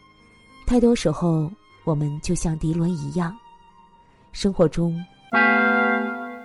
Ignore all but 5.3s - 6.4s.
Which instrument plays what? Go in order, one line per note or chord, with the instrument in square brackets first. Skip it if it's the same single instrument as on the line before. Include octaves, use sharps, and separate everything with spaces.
[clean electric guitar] A3 G4 G#5 [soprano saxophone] B3 [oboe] F5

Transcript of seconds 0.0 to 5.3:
太多时候，我们就像迪伦一样，生活中